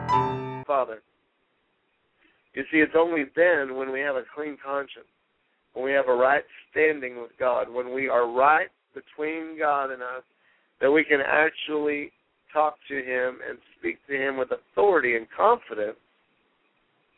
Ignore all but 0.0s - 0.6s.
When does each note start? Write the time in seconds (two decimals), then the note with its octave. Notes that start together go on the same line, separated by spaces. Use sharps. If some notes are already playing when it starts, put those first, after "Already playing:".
Already playing: E1
0.09 B5
0.12 C3 A5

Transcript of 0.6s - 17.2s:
Father. You see, it's only then when we have a clean conscience when we have a right standing with God, when we are right between God and us, that we can actually talk to Him and speak to Him with authority and confidence.